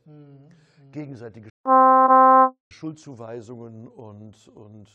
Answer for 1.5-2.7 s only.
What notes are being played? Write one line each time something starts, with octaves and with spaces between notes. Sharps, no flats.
C4
C4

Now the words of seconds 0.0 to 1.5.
Mhm. Gegenseitige